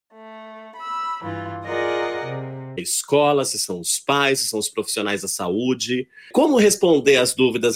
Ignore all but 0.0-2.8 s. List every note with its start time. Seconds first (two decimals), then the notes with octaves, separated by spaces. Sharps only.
0.14 A3
0.77 B5 E6
1.22 G2 E3 F4
1.65 F4 G#4 A#4 D5 D#5 F#5
2.24 C3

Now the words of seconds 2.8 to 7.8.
escola, se são os pais, se são os profissionais da saúde, como responder às dúvidas